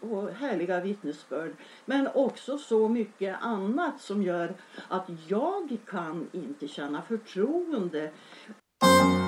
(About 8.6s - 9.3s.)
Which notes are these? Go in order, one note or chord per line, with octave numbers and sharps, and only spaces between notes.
F#2 C5
F#2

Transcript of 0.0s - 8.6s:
och härliga vittnesbörd. Men också så mycket annat som gör att jag kan inte känna förtroende.